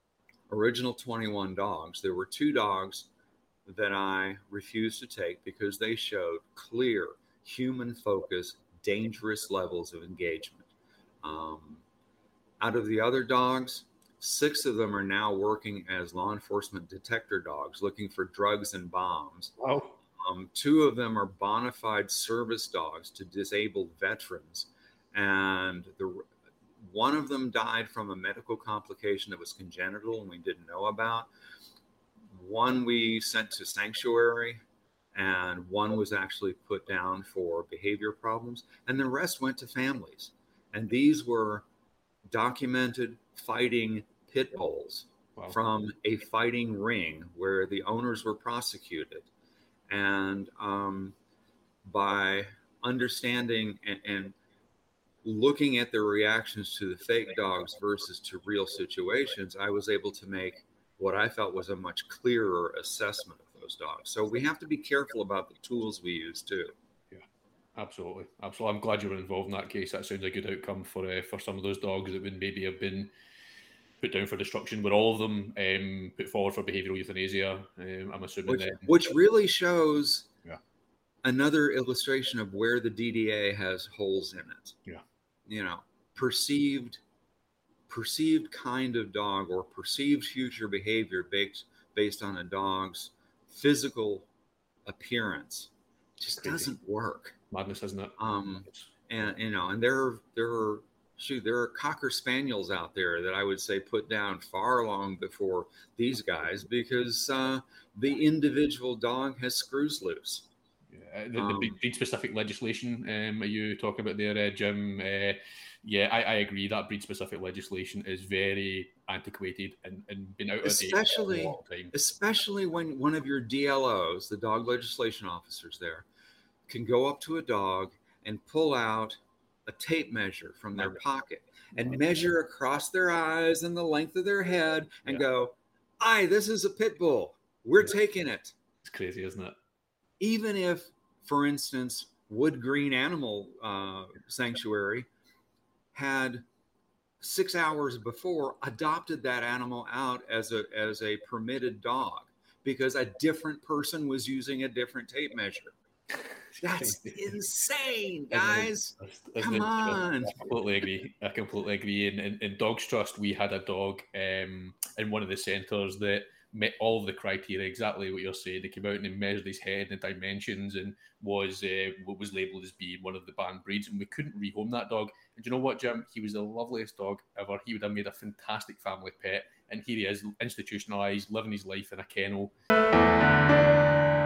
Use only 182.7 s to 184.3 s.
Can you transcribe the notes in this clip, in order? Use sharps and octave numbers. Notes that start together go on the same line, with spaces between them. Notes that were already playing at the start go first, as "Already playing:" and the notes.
Already playing: A3 B4 E5
E2
D3
D4